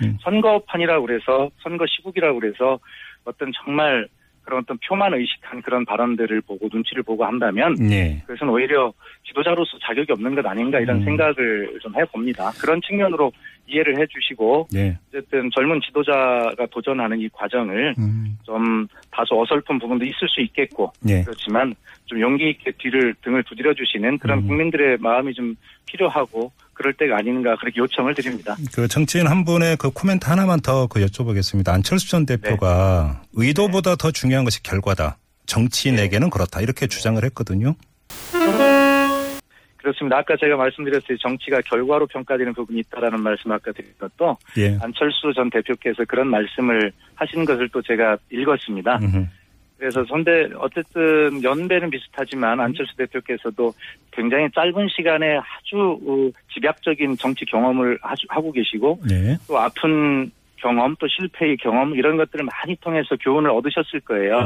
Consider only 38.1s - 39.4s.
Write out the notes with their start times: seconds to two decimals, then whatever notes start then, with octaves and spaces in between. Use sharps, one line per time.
38.34 F4
38.40 E4
38.46 G3
38.52 A3
38.58 C#4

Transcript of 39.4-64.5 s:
그렇습니다. 아까 제가 말씀드렸듯이 정치가 결과로 평가되는 부분이 있다라는 말씀 아까 드린 것도 예. 안철수 전 대표께서 그런 말씀을 하신 것을 또 제가 읽었습니다. 음흠. 그래서 선대 어쨌든 연배는 비슷하지만 안철수 대표께서도 굉장히 짧은 시간에 아주 어, 집약적인 정치 경험을 하고 계시고 네. 또 아픈 경험 또 실패의 경험 이런 것들을 많이 통해서 교훈을 얻으셨을 거예요.